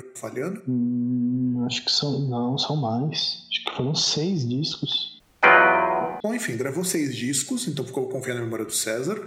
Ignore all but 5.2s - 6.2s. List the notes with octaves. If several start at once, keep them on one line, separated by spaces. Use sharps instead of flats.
E2 F#3 F4 B4 D#5 G5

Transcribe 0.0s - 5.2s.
Falhando. Hum, acho que são. Não, são mais. Acho que foram seis discos.